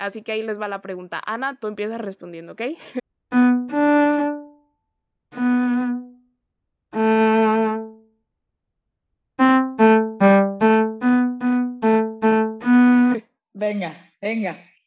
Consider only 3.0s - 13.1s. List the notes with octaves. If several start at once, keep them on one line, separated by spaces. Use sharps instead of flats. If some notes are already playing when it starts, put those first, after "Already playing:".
B3
D4
B3
A3
C4
A3
G3
A3
B3
B3
A3
A3
B3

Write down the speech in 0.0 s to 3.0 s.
Así que ahí les va la pregunta. Ana, tú empiezas respondiendo, ¿ok?